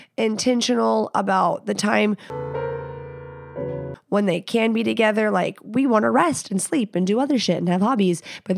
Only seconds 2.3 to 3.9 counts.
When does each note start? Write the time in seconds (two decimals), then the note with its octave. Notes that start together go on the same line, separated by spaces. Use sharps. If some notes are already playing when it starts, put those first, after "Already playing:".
Already playing: E2 C#3 A4 B4
2.54 A#4 C5
3.56 E2 C#3 F#3 B4 C#5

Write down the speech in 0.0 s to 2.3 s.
intentional about the time